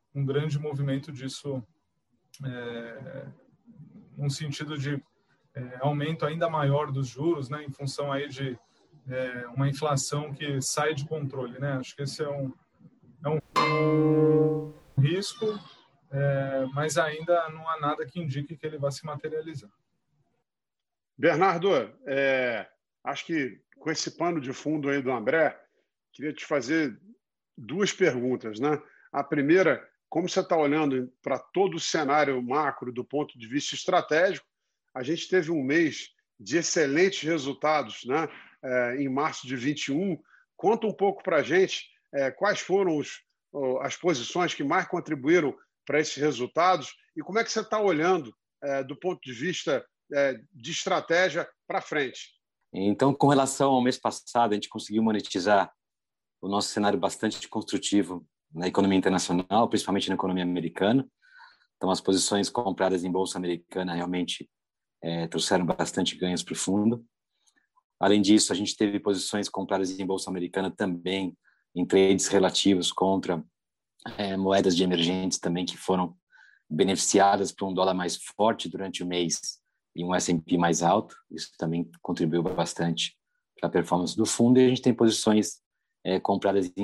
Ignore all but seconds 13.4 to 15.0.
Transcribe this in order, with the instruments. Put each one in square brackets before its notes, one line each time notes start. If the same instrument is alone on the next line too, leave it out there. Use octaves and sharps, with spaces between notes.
[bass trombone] D3 [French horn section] D#3 [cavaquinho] C5 D5 C6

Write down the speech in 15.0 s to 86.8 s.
risco, é, mas ainda não há nada que indique que ele vai se materializar. Bernardo, é, acho que com esse pano de fundo aí do André, queria te fazer duas perguntas. Né? A primeira, como você está olhando para todo o cenário macro do ponto de vista estratégico, a gente teve um mês de excelentes resultados né? É, em março de 21. Conta um pouco para a gente é, quais foram os, as posições que mais contribuíram para esses resultados e como é que você está olhando é, do ponto de vista é, de estratégia para frente. Então, com relação ao mês passado, a gente conseguiu monetizar o nosso cenário bastante construtivo na economia internacional, principalmente na economia americana. Então, as posições compradas em bolsa americana realmente é, trouxeram bastante ganhos para o fundo. Além disso, a gente teve posições compradas em bolsa americana também, em trades relativos contra é, moedas de emergentes também que foram beneficiadas por um dólar mais forte durante o mês e um S&P mais alto. Isso também contribuiu bastante para a performance do fundo. E a gente tem posições é, compradas em